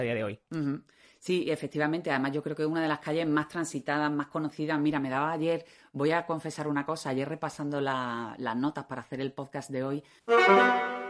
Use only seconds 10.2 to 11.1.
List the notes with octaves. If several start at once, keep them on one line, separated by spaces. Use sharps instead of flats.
A#3
F#4
G3
B3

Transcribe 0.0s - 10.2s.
día de hoy. Sí, efectivamente. Además, yo creo que es una de las calles más transitadas, más conocidas. Mira, me daba ayer, voy a confesar una cosa, ayer repasando las notas para hacer el podcast de hoy,